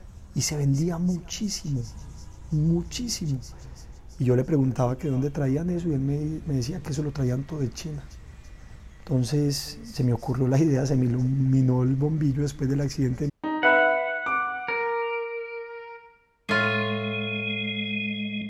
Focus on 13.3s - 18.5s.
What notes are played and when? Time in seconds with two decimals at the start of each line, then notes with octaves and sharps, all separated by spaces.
13.44 D#4
13.63 B4 E5 F#5 B5
14.26 D6
14.68 A#4
16.49 A2 G#3 F4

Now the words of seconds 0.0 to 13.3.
y se vendía muchísimo, muchísimo. Y yo le preguntaba que dónde traían eso y él me, decía que eso lo traían todo de China. Entonces se me ocurrió la idea, se me iluminó el bombillo después del accidente de